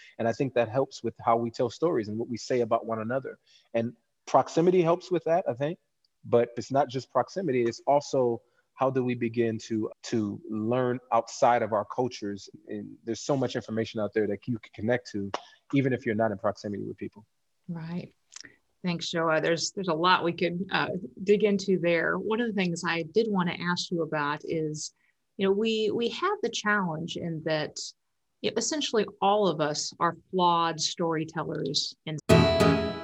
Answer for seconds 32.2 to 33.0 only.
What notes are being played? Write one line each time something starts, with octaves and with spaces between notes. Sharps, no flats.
E2 B2 G#3 C#4 E4
E2 B2 G#3 C#4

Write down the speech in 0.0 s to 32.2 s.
And I think that helps with how we tell stories and what we say about one another. And proximity helps with that, I think. But it's not just proximity, it's also how do we begin to to learn outside of our cultures and there's so much information out there that you can connect to even if you're not in proximity with people right Thanks, Sho. There's there's a lot we could uh, dig into there. One of the things I did want to ask you about is, you know, we we have the challenge in that you know, essentially all of us are flawed storytellers in yeah.